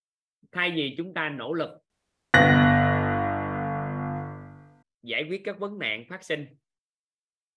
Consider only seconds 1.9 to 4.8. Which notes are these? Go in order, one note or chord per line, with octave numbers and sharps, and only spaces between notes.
G1 B3 F#6 A#6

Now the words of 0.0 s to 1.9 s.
Thay vì chúng ta nỗ lực